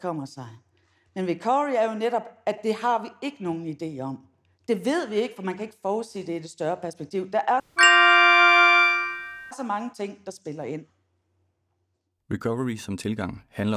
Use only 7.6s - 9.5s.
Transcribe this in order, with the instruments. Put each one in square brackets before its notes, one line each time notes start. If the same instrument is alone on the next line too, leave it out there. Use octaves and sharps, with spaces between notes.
[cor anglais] F4 [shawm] D6 [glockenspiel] G6 A#6 F7